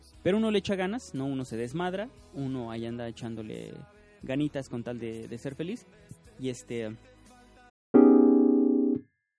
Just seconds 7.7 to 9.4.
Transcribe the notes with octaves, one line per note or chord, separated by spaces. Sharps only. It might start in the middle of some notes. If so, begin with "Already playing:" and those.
B3 C#4 D#4 G4 G#4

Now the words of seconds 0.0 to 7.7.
pero uno le echa ganas, no uno se desmadra, uno ahí anda echándole ganitas con tal de, de ser feliz. Y este